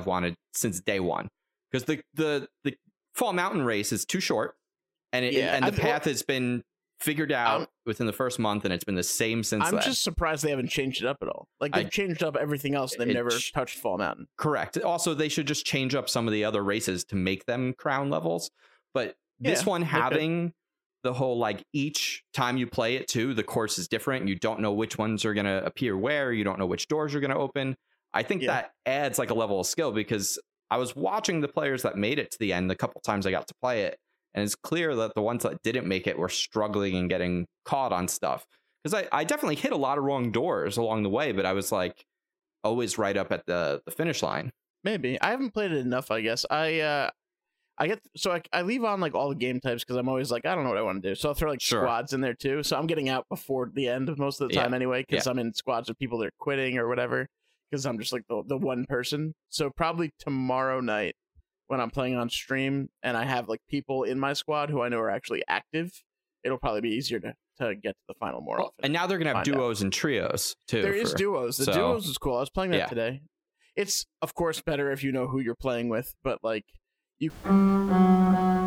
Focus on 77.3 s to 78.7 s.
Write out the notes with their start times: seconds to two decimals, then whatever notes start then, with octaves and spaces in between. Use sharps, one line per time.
77.45 G3
77.88 F#3
78.33 F#3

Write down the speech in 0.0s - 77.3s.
I've wanted since day one because the the the Fall Mountain race is too short, and it, Yeah, and the I- path has been figured out I'm- within the first month, and it's been the same since I'm just surprised they haven't changed it up at all. Like they've I- changed up everything else, and they've never touched Fall Mountain. Correct. Also, they should just change up some of the other races to make them crown levels. But this Yeah, one having the whole like each time you play it too, the course is different. You don't know which ones are going to appear where. You don't know which doors are going to open. I think Yeah. that adds like a level of skill because I was watching the players that made it to the end the couple times I got to play it, and it's clear that the ones that didn't make it were struggling and getting caught on stuff. Because I, I definitely hit a lot of wrong doors along the way, but I was like always right up at the the finish line. Maybe I haven't played it enough. I guess I uh I get so I, I leave on like all the game types because I'm always like I don't know what I want to do. So I'll throw like Sure. squads in there too. So I'm getting out before the end of most of the Yeah. time anyway because I'm in squads with people that are quitting or whatever. Because I'm just like the the one person. So probably tomorrow night when I'm playing on stream and I have like people in my squad who I know are actually active, it'll probably be easier to to get to the final more Well, often. and now they're gonna have Find out. duos and trios too. There is for- duos. The so- duos is cool. I was playing that Yeah. today. It's of course better if you know who you're playing with, but like you